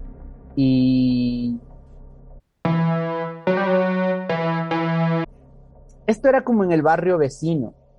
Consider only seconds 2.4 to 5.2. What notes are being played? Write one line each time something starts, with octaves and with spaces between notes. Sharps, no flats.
E3
F#3
G3
F#3
E3
E3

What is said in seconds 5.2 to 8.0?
esto era como en el barrio vecino.